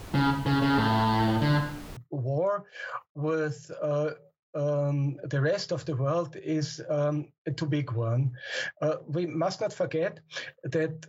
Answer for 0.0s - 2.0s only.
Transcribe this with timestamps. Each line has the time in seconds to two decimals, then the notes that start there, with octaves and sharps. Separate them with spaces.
0.15 C#3
0.46 C#3
0.62 C#3
0.78 A2
1.41 D3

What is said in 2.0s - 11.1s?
War with uh, um, the rest of the world is um, a too big one. Uh, we must not forget that